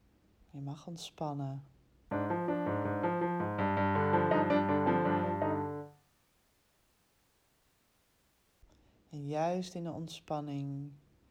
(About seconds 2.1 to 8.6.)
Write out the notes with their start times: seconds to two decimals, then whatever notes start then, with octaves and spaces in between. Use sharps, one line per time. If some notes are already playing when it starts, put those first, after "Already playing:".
2.11 G#2 D4
2.30 F3
2.48 F3 D4
2.66 G#2
2.85 G#2
3.03 F3
3.21 F3
3.40 G#2
3.58 G2
3.77 G2
3.95 D3
4.13 F3
4.31 G2 D#4
4.50 G2 D4
4.69 D3 D4
4.86 F3 C4
5.05 G2 D4
5.23 G2
5.42 D3 D#4